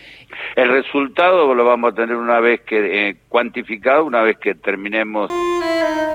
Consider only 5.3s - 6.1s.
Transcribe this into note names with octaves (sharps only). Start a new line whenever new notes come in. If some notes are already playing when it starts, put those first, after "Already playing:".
Already playing: F4
E4
D#4